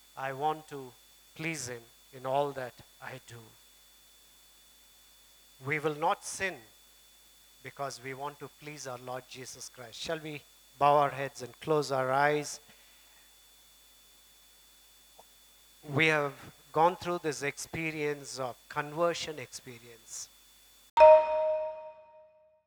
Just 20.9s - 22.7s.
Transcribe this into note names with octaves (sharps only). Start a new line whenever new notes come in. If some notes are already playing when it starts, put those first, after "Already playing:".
D#5 A#5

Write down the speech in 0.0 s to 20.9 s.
I want to please him in all that I do. We will not sin because we want to please our Lord Jesus Christ. Shall we bow our heads and close our eyes. We have gone through this experience of conversion experience.